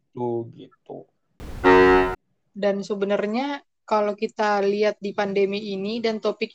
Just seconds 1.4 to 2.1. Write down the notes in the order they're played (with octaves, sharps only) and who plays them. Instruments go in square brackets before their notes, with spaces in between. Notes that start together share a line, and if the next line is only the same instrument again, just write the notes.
[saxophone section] F#2